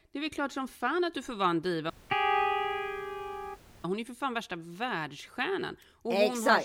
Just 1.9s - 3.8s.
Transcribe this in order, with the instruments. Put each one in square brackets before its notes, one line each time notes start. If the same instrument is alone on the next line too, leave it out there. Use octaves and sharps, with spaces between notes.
[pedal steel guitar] G4 G#4